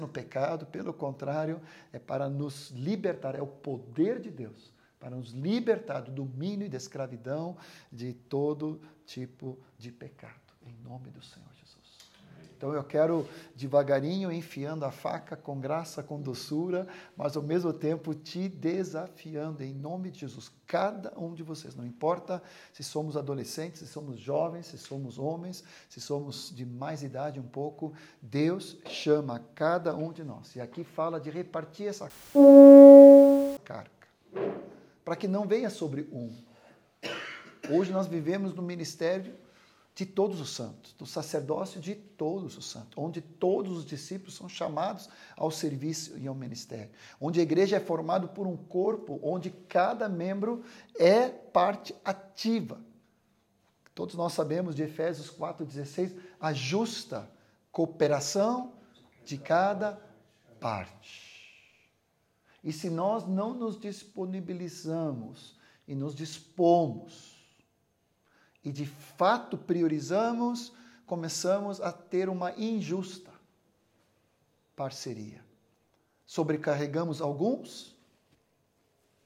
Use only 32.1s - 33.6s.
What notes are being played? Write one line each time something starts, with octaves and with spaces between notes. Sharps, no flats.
C#4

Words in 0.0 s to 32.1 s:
no pecado, pelo contrário, é para nos libertar, é o poder de Deus para nos libertar do domínio e da escravidão de todo tipo de pecado, em nome do Senhor. Então eu quero devagarinho enfiando a faca com graça, com doçura, mas ao mesmo tempo te desafiando em nome de Jesus. Cada um de vocês, não importa se somos adolescentes, se somos jovens, se somos homens, se somos de mais idade um pouco, Deus chama cada um de nós. E aqui fala de repartir essa